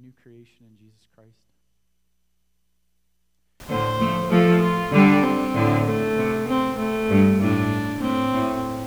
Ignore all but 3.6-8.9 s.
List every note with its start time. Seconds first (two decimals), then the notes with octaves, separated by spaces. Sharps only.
3.68 A2 D3 C5
3.99 F3 A3
4.30 F3 A3 A4
4.63 F4
4.92 D3 G3 D4
5.23 C4
5.55 A2 D3
5.86 A3
6.17 C3
6.48 C4
6.78 A3
7.10 G2
7.41 A2 D4
8.02 A2 C4
8.34 A2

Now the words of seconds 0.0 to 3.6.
new creation in Jesus Christ.